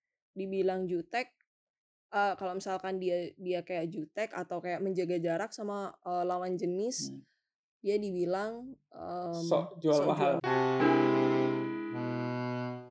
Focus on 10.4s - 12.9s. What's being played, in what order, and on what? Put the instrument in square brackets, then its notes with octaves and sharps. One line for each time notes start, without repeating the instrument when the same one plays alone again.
[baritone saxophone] C3 [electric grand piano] F#4 G#5 A5
[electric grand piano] G#3 E4 [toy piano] D4 A#4 G#5
[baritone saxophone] B2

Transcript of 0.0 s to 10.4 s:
dibilang jutek. eh, kalau misalkan dia dia kayak jutek atau kayak menjaga jarak sama eh, lawan jenis, Hmm. dia dibilang em, Sok jual sok jual mahal.